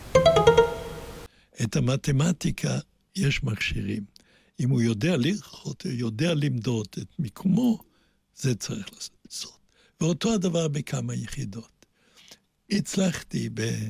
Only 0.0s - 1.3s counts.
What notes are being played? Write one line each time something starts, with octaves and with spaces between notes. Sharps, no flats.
C5
E5
G#4
A#4
A#4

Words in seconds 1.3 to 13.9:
את המתמטיקה יש מכשירים. אם הוא יודע לראות, יודע למדוד את מיקומו, זה צריך לעשות. ואותו הדבר בכמה יחידות. הצלחתי, ב,